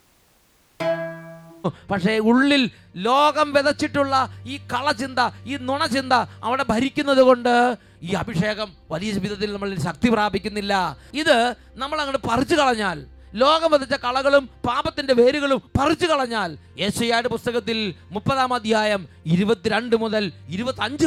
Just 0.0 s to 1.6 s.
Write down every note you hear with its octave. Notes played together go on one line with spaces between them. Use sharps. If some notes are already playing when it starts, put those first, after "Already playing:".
E3 E4